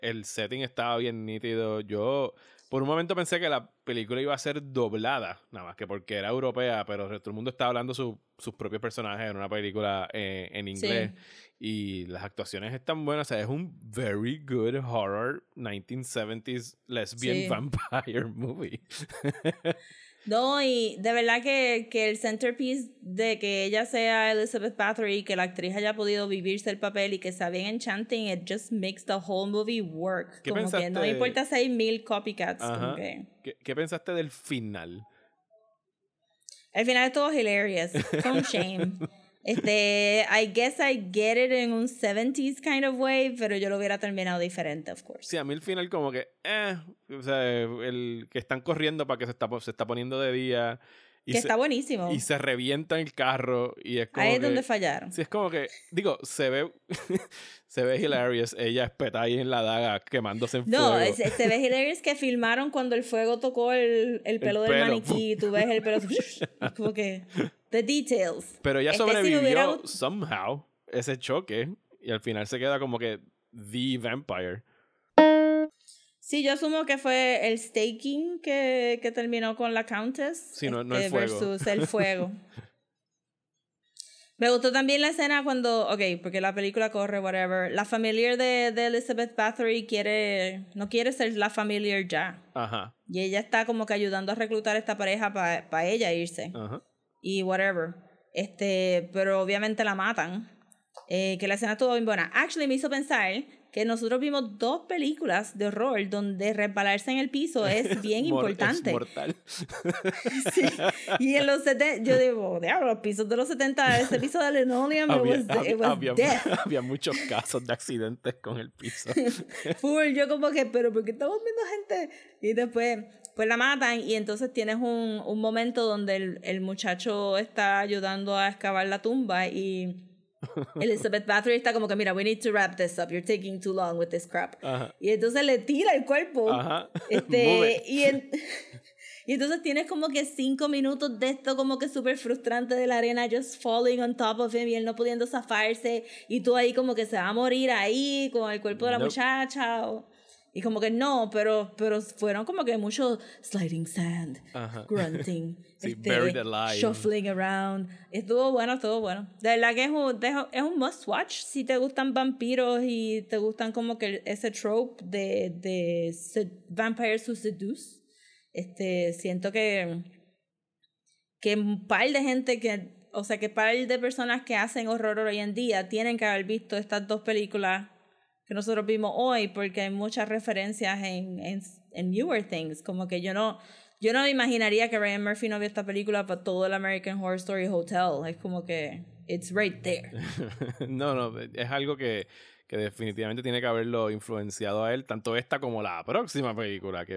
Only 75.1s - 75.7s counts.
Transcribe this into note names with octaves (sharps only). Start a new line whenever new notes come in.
D#4